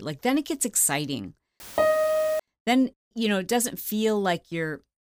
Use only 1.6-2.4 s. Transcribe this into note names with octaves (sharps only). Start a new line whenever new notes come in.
D#5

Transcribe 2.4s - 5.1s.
Then, you know, it doesn't feel like you're